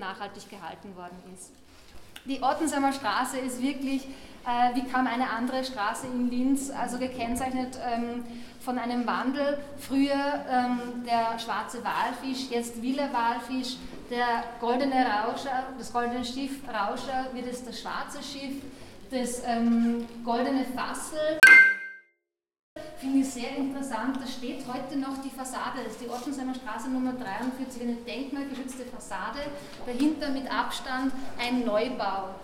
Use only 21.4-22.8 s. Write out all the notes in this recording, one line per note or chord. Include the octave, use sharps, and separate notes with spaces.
G6 C7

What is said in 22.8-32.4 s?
finde ich sehr interessant. Da steht heute noch die Fassade. Das ist die Ottensheimer Straße Nummer 43, eine denkmalgeschützte Fassade. Dahinter mit Abstand ein Neubau.